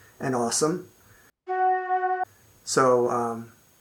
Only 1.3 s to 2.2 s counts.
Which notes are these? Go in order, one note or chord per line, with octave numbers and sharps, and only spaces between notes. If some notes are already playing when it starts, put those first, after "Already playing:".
F#4